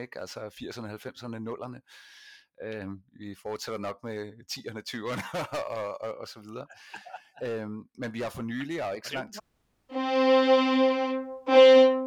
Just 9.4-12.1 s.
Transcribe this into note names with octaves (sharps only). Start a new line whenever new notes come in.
C4
C4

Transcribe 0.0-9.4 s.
ikke? altså 80'erne, 90'erne, 0'erne. Øh, vi fortsætter nok med 10'erne, 20'erne og, og, og så videre. øh, men vi har for nylig, og ikke så det er jo lang en tid,